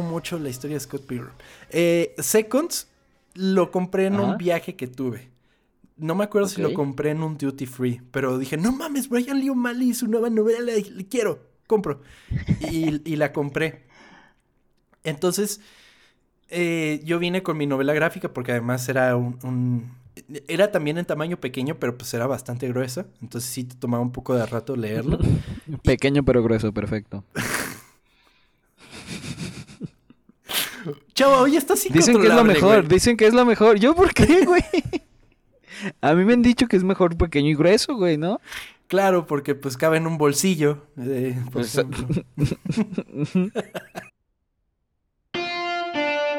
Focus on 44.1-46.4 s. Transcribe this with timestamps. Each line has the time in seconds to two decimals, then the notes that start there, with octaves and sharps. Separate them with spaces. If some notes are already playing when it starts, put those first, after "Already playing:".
45.35 F4
45.95 D4